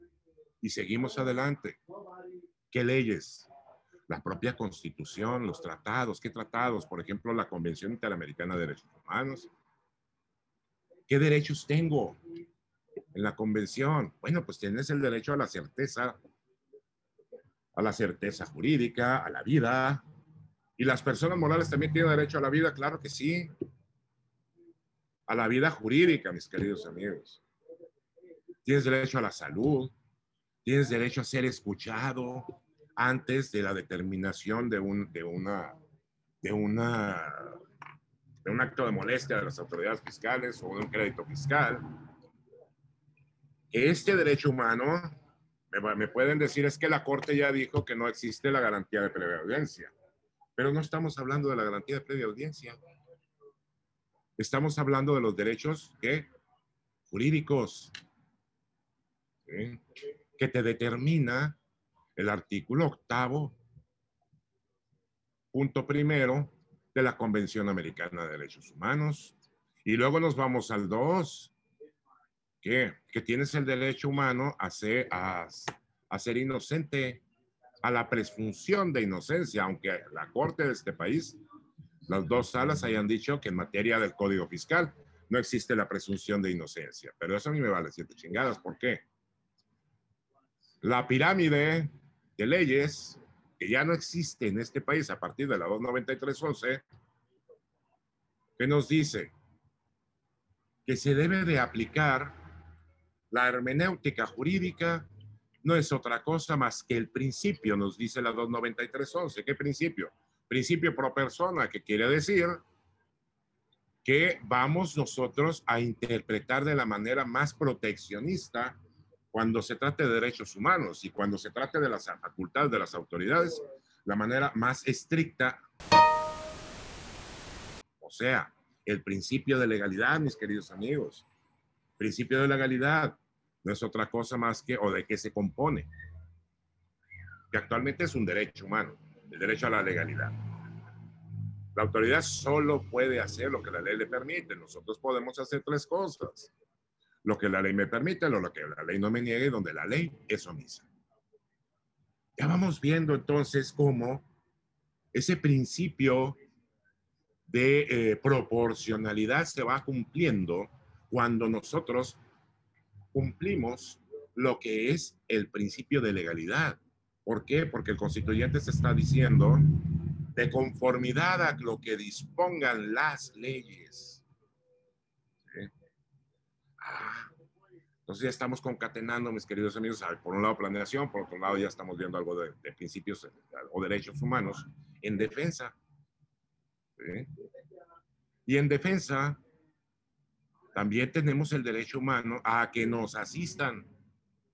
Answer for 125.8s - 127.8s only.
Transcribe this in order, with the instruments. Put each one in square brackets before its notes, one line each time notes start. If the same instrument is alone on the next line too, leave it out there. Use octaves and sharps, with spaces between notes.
[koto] D#5 [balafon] A#5